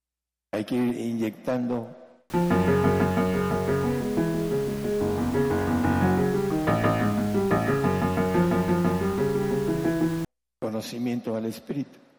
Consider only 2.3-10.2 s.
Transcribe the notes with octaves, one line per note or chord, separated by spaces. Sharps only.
F3
F#2
C#3
F#2
F#2
F#2
C#3
F#2
C#3
B3
G#3
E3
G#3
C#3
G#3
G#3
F#1
E2
C#3
F#1
E2
F#1
F#3
C#3
G3
D#3
A1
A1
G#2
G#2
G3
A1
C#3
F#2
F#2
F#2
F3
F#2
F3
F#2
G3
C#3
G3
C#3
E3
E3
E3